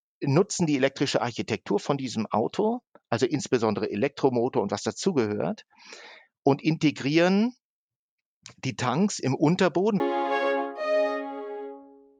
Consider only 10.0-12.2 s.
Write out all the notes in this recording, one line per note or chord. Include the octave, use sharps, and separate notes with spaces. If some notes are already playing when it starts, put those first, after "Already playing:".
Already playing: C#4 F4 G#4
C#5
C#4 G#4 D#5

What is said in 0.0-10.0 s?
nutzen die elektrische Architektur von diesem Auto, also insbesondere Elektromotor und was dazugehört, und integrieren die Tanks im Unterboden.